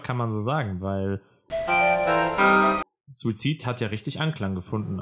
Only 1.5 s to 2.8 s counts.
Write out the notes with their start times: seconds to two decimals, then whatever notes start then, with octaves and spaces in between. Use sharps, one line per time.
1.51 E5
1.68 F3 G5
1.80 D5
2.06 E3 A4 C5 F5 A#5
2.38 G3 C4 D#4 D#6 F6
2.62 E5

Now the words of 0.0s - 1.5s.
Kann man so sagen, weil